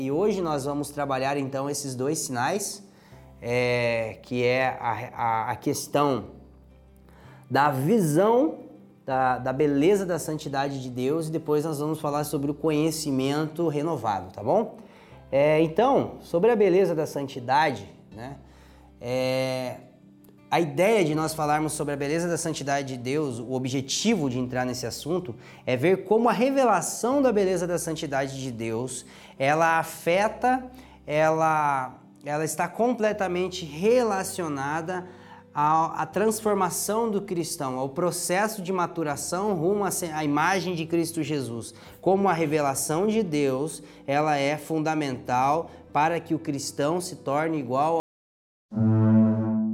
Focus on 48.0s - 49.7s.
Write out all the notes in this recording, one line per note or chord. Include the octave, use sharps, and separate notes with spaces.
A2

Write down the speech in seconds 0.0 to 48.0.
E hoje nós vamos trabalhar então esses dois sinais, é, que é a, a, a, questão da visão da, da beleza da santidade de Deus e depois nós vamos falar sobre o conhecimento renovado, tá bom? É, então, sobre a beleza da santidade, né? É, a ideia de nós falarmos sobre a beleza da santidade de Deus, o objetivo de entrar nesse assunto, é ver como a revelação da beleza da santidade de Deus, ela afeta, ela, ela está completamente relacionada à, à transformação do cristão, ao processo de maturação rumo à imagem de Cristo Jesus. Como a revelação de Deus, ela é fundamental para que o cristão se torne igual